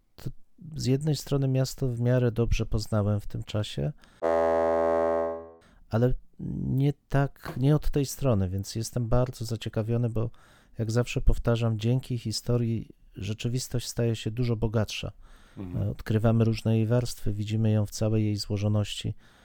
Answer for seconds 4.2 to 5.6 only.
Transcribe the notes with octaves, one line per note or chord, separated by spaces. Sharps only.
E2